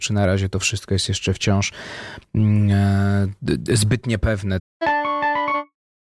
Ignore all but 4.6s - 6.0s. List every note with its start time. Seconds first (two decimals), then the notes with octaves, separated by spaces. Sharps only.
4.82 E4
4.86 D4 A5
5.05 C#6
5.22 A5
5.35 B5
5.48 C#6
5.54 D4